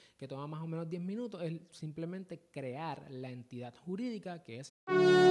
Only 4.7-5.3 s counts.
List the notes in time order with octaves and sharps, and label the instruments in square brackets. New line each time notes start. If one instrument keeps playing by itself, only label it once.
[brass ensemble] D3 F#3 A3 E4 F#4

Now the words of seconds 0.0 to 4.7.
que toma más o menos 10 minutos, es simplemente crear la entidad jurídica que es